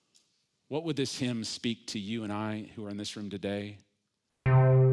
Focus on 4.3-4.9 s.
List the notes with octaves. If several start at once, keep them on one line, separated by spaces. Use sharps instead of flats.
C3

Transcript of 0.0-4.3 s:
what would this hymn speak to you and I who are in this room today?